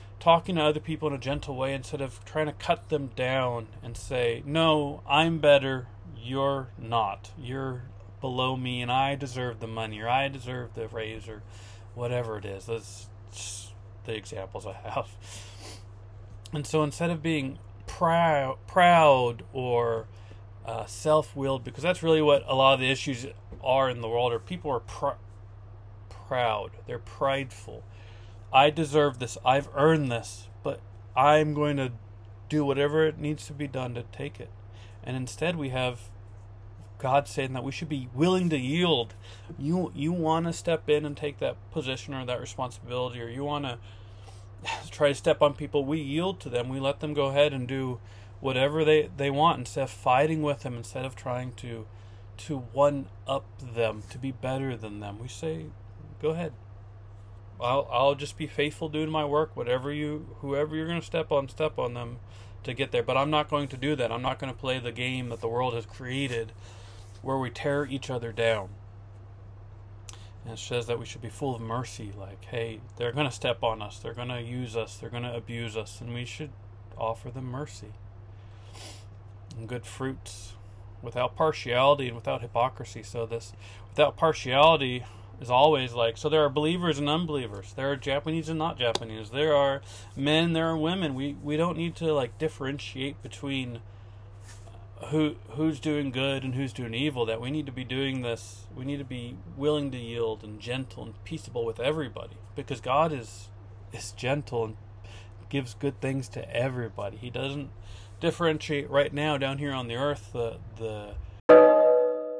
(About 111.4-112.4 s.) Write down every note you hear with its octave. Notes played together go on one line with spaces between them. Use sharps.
D#4 B4 C#5 D#5 D#6